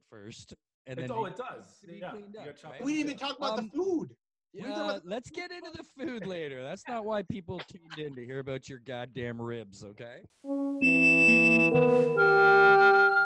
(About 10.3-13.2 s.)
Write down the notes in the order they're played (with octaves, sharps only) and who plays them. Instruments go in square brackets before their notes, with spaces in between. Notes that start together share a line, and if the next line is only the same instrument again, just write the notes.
[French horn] C#4
[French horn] E3 [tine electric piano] C4 [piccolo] E7
[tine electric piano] A#3
[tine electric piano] D#3 A#4 [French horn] B3
[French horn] G4 [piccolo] F6